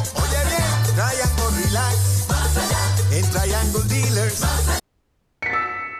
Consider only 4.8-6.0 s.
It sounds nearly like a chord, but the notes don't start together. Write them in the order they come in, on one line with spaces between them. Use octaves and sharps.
C#7 B6 A6 E6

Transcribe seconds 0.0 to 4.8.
Oye bien, Triangle Relax, en Triangle Dealers,